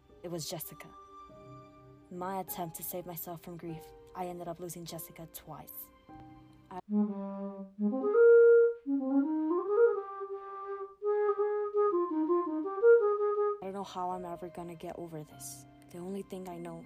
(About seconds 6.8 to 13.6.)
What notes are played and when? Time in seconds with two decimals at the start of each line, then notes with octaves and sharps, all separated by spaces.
6.88 G#3
7.06 G3
7.78 G#3
7.91 C4
8.02 G#4
8.14 A#4
8.86 C#4
8.98 C4
9.10 C#4
9.22 D#4
9.50 F4
9.58 G4
9.67 G#4
9.76 A#4
9.86 G#4
9.94 G4
10.29 G4
11.02 G#4
11.28 G4
11.38 G#4
11.74 G#4
11.91 F4
12.10 D#4
12.27 F4
12.45 D#4
12.63 G4
12.81 A#4
12.99 G#4
13.17 G#4
13.35 G#4